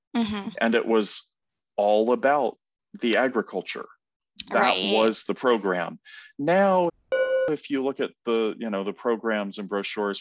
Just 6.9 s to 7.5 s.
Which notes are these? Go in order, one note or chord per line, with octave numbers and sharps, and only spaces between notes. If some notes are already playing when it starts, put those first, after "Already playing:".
C5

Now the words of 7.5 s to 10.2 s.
if you look at the you know the programs and brochures